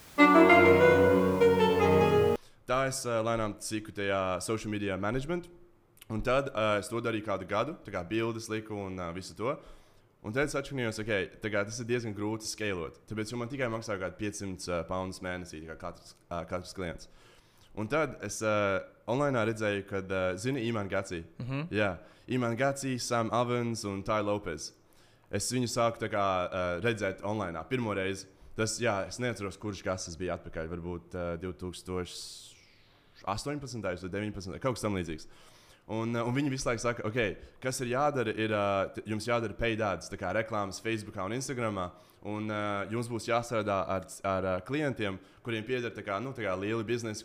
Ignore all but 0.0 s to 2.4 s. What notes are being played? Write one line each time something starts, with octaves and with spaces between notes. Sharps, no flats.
F#3 D4
F#2 E4
F#2 F4
D#3 A#4
F#3 B4
F#2
F#2
D3
F#3 A#4
F#2
A4
F#2
G#4
D#3
A#2 G#4
A#2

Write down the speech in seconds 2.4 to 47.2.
Tā es uh, lēnām ciku tajā social media management. Un tad uh, es to darīju kādu gadu, tā kā bildes liku un uh, visu to. Un tad es atšķirījos, ka okay, tas ir diezgan grūti skalot. Tāpēc man tikai maksā kaut kādi 500 uh, pounds mēnesī, kā katrs, uh, katrs klients. Un tad es uh, online redzēju, ka, uh, zini, Iman Gatsī. Mm -hmm. Jā, Iman Gatsī, Sam Avans un Tai Lopes. Es viņu sāku kā, uh, redzēt online pirmo reizi. Tas, jā, es neatceros, kurš gads tas bija atpakaļ. Varbūt uh, 2018 vai 2019, kaut kas tamlīdzīgs. Un, uh, un viņi visu laiku saka, okay, kas ir jādara, ir uh, jums jādara paid ads, kā reklāmas Facebook un Instagram. Un uh, jums būs jāstrādā ar, ar klientiem, kuriem pieder kā, nu, kā lieli biznesi,